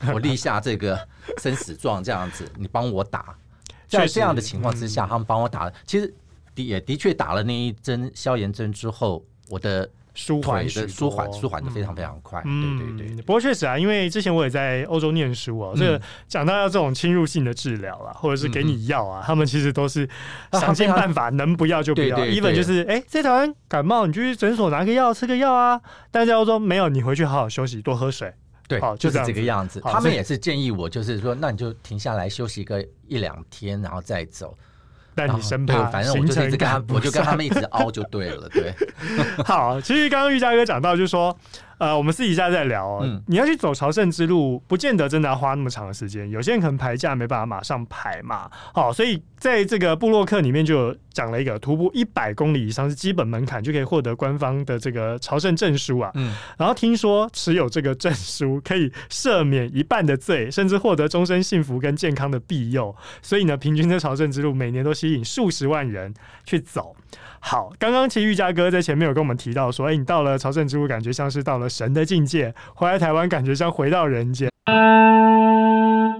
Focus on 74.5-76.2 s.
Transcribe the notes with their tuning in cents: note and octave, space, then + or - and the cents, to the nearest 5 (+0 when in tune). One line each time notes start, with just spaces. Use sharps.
A3 +10